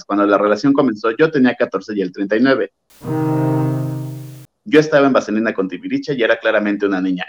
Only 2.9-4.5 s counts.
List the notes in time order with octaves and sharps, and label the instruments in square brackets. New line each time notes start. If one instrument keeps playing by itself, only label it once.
[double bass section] C3 D#3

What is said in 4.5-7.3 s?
Yo estaba en Vaselina con Tibiriche y era claramente una niña.